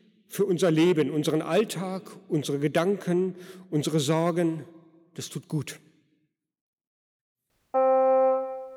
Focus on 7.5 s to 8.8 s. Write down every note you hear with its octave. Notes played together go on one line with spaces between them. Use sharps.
C4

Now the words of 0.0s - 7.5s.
für unser Leben, unseren Alltag, unsere Gedanken, unsere Sorgen, das tut gut.